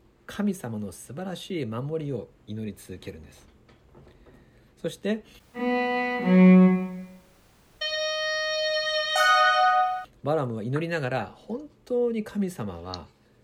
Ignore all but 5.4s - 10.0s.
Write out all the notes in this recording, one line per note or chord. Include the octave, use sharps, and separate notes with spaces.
B3
F#3
D#5
F#5 D#6 F#6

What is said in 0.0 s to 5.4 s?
神様の素晴らしい守りを祈り続けるんです。そして